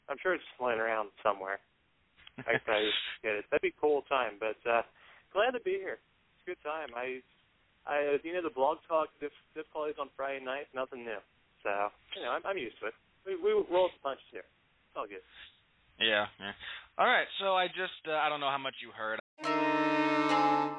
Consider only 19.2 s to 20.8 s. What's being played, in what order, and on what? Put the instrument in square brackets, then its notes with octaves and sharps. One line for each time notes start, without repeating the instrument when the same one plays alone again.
[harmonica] D3 [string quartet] D#4 [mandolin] A#4 E5 C6
[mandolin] C4 G#4 A4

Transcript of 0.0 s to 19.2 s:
I'm sure it's laying around somewhere. I to get it. That'd be a cool time. But uh, glad to be here. It's a good time. I, I, you know, the blog talk This, dif- difficulties on Friday night, nothing new. So you know, I'm, I'm used to it. We, we roll the punches here. It's all good. Yeah, yeah. All right, so I just uh, I don't know how much you heard.